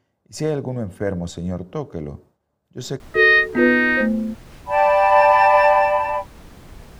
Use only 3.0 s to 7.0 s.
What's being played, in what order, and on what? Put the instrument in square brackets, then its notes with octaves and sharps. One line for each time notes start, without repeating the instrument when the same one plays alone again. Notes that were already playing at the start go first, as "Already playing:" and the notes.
[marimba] F#4 A4 A#4 [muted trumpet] D#5
[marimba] B3 F4 B4 [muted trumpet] D#4
[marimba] A3 C5
[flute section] D5 G5 A5 B5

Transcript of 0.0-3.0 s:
y si hay alguno enfermo, Señor, tóquelo. Yo sé